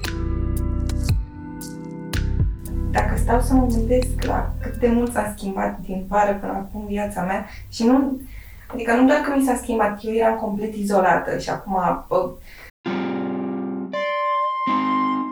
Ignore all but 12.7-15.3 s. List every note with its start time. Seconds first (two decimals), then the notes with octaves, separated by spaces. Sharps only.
12.86 G3 C4 F4
13.93 D5 C6
14.67 C4 D#4